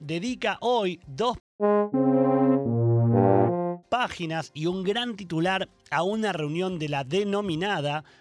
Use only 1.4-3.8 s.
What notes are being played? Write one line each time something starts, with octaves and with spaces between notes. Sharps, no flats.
G#3
C#3 C4
A#2
G2
F3